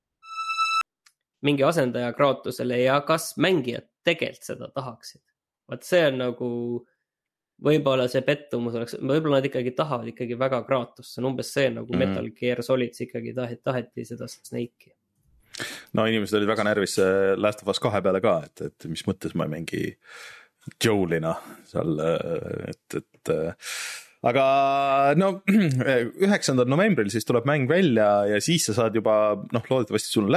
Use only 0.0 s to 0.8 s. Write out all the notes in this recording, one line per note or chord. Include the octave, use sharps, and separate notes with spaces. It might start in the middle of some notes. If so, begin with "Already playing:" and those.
E6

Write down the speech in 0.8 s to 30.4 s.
mingi asendaja Kraatosele ja kas mängijad tegelikult seda tahaksid. vaat see on nagu, võib-olla see pettumus oleks, võib-olla nad ikkagi tahavad ikkagi väga Kraatost, see on umbes see nagu mm -hmm. Metal Gear Solid's ikkagi taheti, taheti seda Snake'i no inimesed olid väga närvis Last of Us kahe peale ka, et, et mis mõttes ma ei mängi Joel'ina seal, et, et aga no üheksandal novembril siis tuleb mäng välja ja siis sa saad juba noh, loodetavasti sul on